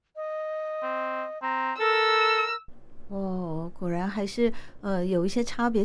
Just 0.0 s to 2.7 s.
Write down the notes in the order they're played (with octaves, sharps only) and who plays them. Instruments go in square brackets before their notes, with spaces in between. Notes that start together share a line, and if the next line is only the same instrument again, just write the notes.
[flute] D#5
[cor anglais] C4
[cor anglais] C4 [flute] A#5
[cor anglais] A4 [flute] A#4 [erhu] E6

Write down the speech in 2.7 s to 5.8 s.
哦，果然还是呃有一些差别。